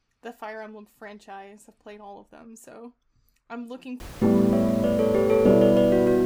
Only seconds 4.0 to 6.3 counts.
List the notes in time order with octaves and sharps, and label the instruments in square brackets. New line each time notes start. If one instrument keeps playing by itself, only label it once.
[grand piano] A2 G3 B3 [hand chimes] G4 B4
[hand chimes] C#5 E5
B4 D5
A4 C#5
G4 B4
A4 C#5
[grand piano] B2 G3 B3 E4 [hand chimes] B4 D5
[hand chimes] B4 D5
B4 D5
F#4
F#4